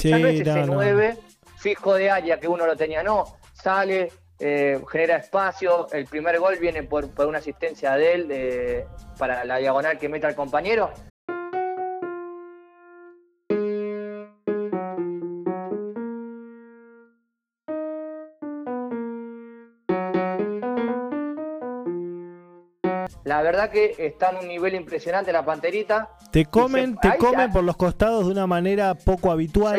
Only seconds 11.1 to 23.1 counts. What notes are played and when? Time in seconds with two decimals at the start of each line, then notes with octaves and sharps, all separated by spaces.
11.29 F4
11.53 F#4
11.77 F#4
12.02 F4
13.50 G#3
14.47 G#3
14.72 F#3
14.97 F3
15.21 F3
15.46 F#3
15.71 G#3
15.96 A#3
17.68 D#4
18.42 D4
18.66 B3
18.91 A#3
19.89 F#3
20.14 F#3
20.39 G#3
20.62 B3
20.77 A#3
20.88 B3
21.12 D4
21.37 D#4
21.61 B3
21.86 F3
22.84 F#3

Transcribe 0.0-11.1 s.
ya no es ese 9 fijo de área que uno lo tenía, no, sale, eh, genera espacio, el primer gol viene por, una asistencia de él para la diagonal que mete al compañero.